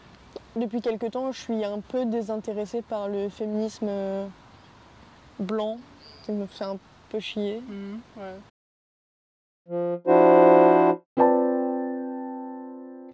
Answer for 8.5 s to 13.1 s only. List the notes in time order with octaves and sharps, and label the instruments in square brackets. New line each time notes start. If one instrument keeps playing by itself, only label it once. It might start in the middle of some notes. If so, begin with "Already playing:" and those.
[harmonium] F3
F3 D4 E4 F#4 C5
[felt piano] C4 F4 B4 D5 G5 A5